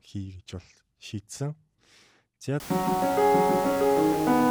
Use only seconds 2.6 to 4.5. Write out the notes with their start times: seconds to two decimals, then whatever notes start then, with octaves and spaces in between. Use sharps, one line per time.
2.70 F#3
2.87 F#3
3.02 C#4
3.17 G#4
3.34 F#3
3.49 F#3
3.64 C#4
3.81 G#4
3.96 D#3
4.12 D#3
4.27 B3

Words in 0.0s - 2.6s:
хий гэж бол шийдсэн. За